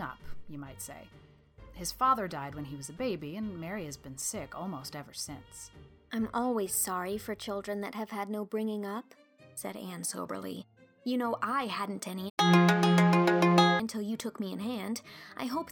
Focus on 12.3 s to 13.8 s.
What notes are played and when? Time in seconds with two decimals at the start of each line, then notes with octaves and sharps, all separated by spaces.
12.39 F3 G#4
12.53 F4
12.69 G#3
12.83 G#4
12.98 G#3
13.13 F4
13.27 G#3
13.42 F4
13.58 G#4